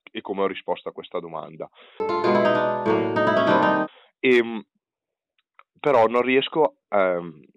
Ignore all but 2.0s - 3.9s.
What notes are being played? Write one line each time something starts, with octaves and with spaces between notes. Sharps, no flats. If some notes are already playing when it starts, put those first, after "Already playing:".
Already playing: G2 G#3 A4
F4
B2 G#3 B3 F4
E4
D#4
D4
A2 F#3 A#3
D#4
E4
C#4
D#3 G3 C4 D4
D#4